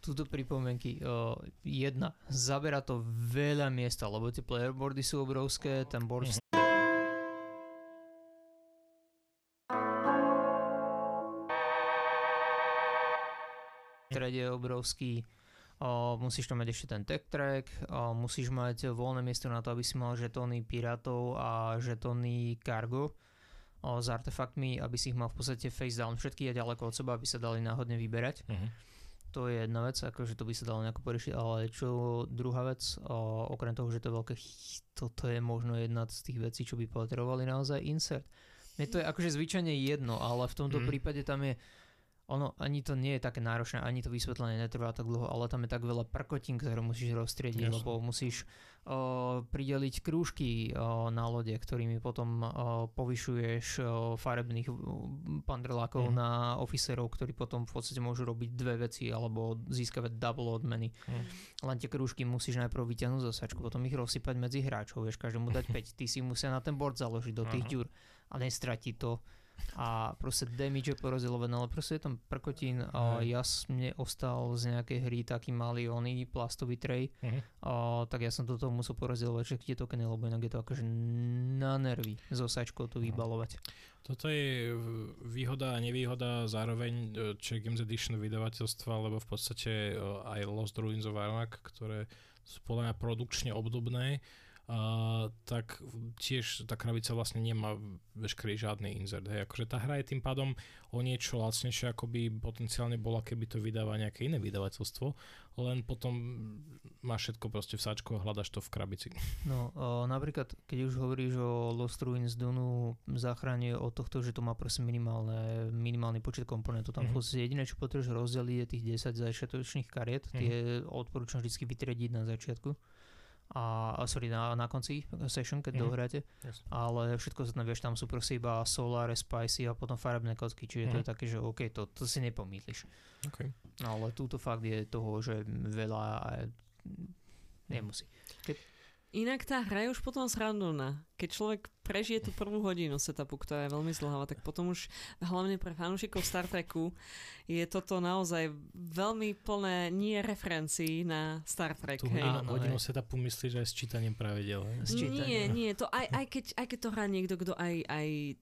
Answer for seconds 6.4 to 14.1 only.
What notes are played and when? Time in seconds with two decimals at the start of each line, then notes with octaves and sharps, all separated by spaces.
6.53 E4 C5
9.70 A2 B3
10.04 E3 C#4 C5 C#5
11.49 B4 D#5 G5 A5 A#5 C#6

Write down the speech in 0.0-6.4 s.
Tuto pripomienky. Uh, jedna, zabera to veľa miesta, lebo tie playerboardy sú obrovské, ten board v mhm.